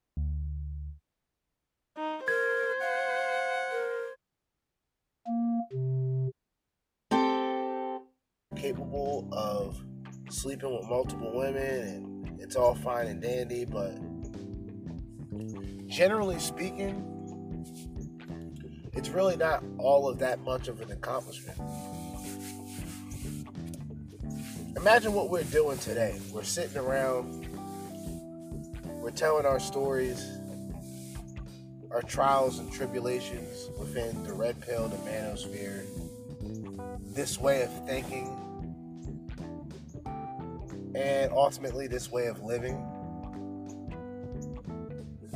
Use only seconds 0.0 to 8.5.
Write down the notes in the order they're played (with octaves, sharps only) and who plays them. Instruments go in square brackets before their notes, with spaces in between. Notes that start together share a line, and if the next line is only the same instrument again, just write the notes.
[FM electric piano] D2
[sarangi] D#4
[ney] A#4 [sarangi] C5 [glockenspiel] G#6
[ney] F5 [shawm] F#5
[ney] A#4
[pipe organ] A#3
C3
[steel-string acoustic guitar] C4 G4 A4 G5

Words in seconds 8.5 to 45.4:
capable of sleeping with multiple women and it's all fine and dandy, but generally speaking, it's really not all of that much of an accomplishment. Imagine what we're doing today. We're sitting around, we're telling our stories, our trials and tribulations within the red pill, the manosphere, this way of thinking, and ultimately this way of living.